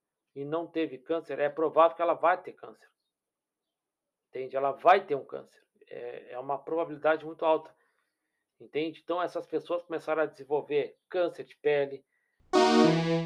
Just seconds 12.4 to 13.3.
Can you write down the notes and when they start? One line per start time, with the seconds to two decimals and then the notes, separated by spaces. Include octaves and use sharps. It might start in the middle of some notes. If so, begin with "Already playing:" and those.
12.53 A#3 D#4 F#4
12.84 E3